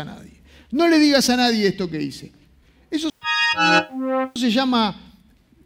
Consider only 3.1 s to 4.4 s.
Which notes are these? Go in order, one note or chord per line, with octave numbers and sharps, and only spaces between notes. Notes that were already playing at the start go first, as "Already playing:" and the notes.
A#5 D#6 G#6
F3 D#4 G#5 E6 F#6
C4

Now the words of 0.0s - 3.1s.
a nadie. No le digas a nadie esto que hice. Eso